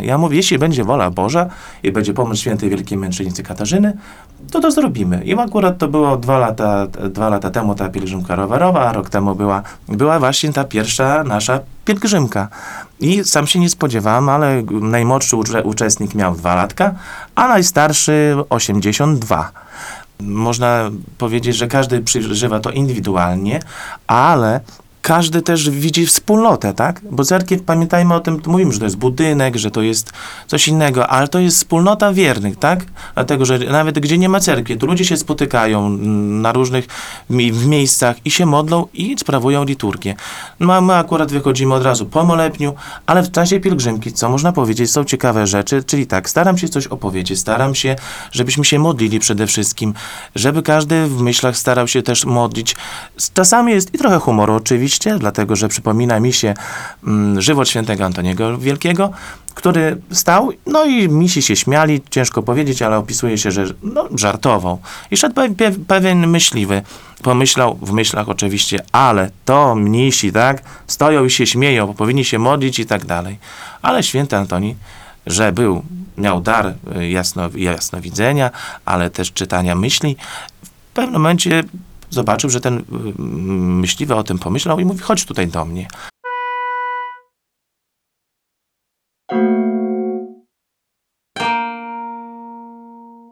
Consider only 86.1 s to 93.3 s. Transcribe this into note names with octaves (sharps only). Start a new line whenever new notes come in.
B4
A3 A#3 F#4 C5 F5 F#5
A#3 G5